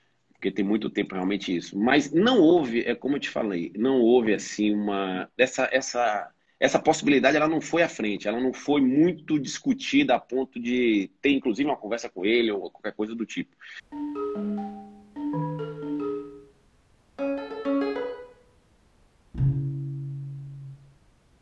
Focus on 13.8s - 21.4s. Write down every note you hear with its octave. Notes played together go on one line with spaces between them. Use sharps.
D4
G#4
G#3
G5
D4
D#3
A4
D4
G#4
C#4
A4
A4
C#4
G#4
B4
C#3 E4